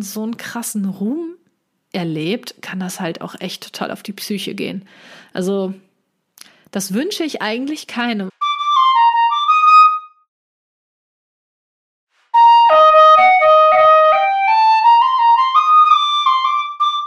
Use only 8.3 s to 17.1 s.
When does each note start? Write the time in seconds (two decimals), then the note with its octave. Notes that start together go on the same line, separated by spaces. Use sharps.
8.41 D6
8.58 D6
8.76 C6
8.94 A#5
9.12 A#5
9.30 D6
9.47 D#6
9.65 D#6
12.34 A#5
12.69 D#5
12.93 D#5
13.17 F#5
13.40 D#5
13.72 F#5
13.76 D#5
14.12 G5
14.47 A5
14.83 A#5
15.01 C6
15.18 A#5
15.37 C6
15.55 D#6
15.84 D#6
15.90 D6
16.26 C6
16.44 D6
16.80 D6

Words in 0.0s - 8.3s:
so einen krassen Ruhm erlebt, kann das halt auch echt total auf die Psyche gehen. Also das wünsche ich eigentlich keinem,